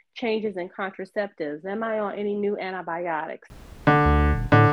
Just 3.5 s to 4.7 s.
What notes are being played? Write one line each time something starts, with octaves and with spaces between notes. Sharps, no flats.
D3
D2
D#1
A2 D3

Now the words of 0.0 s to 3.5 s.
changes in contraceptives. Am I on any new antibiotics?